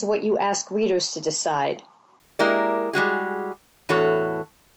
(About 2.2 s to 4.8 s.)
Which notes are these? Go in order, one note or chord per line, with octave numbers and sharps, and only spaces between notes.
G#3 A#3 E4 G4 A#4 D5
G3 G#3 F#4 G#4
E2 A2 F#4 A4 C#5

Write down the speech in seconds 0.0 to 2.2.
is what you ask readers to decide.